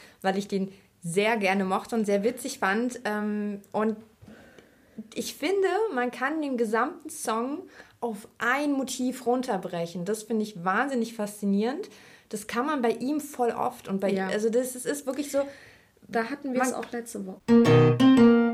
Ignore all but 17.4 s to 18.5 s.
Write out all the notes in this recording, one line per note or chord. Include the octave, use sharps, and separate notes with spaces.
A#3
B2 D#3 D#5
C4
A#3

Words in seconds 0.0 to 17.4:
weil ich den sehr gerne mochte und sehr witzig fand. Ähm, und ich finde, man kann den gesamten Song auf ein Motiv runterbrechen. Das finde ich wahnsinnig faszinierend. Das kann man bei ihm voll oft und bei ja. also das, das ist wirklich so. Da hatten wir es auch letzte Woche.